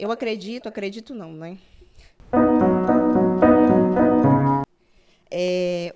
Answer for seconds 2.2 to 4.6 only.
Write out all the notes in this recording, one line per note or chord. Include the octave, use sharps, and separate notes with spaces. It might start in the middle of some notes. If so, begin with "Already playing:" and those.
B3 D#4
F#3
B3 D#4
F#3
B3 D#4
F#3
B3 D#4
C#3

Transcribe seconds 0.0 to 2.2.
eu acredito, acredito não, né?